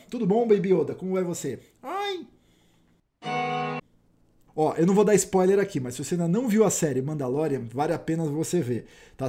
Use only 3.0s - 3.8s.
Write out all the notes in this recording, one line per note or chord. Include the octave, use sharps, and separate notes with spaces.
D#3 G#3 B3 F#5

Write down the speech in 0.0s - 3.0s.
Tudo bom, Baby Yoda? Como é você? Ai,